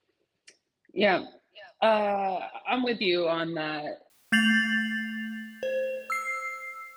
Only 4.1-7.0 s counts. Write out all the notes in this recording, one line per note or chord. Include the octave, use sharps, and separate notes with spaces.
A3 G6 A6 C7 F7 F#7
C5
E6 C7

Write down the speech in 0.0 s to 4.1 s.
Yeah, uh, I'm with you on that.